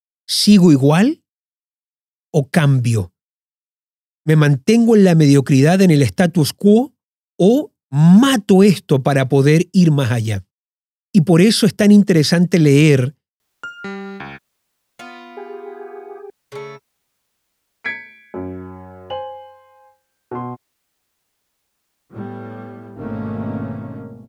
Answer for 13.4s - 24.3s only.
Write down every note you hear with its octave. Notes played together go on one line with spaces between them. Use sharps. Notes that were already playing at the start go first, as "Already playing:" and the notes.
F6
G3
C#2
B3 F4
G4 G#4
C#3 A3
G#6 B6 C#7 D7
F#2
C5 G#5 F#7
B2 C6
A2 G3 B3
G#1 B2 D#3 A3 A#3 C#4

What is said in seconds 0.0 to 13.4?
¿Sigo igual o cambio? ¿Me mantengo en la mediocridad, en el status quo o mato esto para poder ir más allá? Y por eso es tan interesante leer